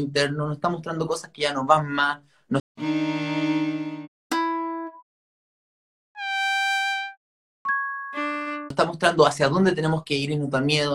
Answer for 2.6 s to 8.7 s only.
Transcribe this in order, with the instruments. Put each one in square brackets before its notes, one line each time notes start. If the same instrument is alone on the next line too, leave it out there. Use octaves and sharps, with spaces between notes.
[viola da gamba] D#3 D4 D#4
[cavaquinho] E4
[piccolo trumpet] G5
[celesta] C#6 G#6
[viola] D4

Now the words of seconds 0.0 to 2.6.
interno, nos está mostrando cosas que ya nos van más, nos